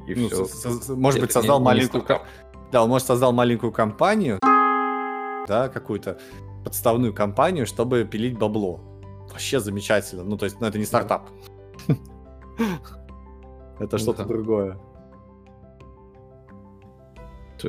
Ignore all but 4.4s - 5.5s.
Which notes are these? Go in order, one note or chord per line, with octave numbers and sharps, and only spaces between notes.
C4 G#4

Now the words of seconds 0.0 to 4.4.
и Ну, все. со- со- может быть, Это не- создал не маленькую... стартап. ко- Да, он, может, создал маленькую компанию,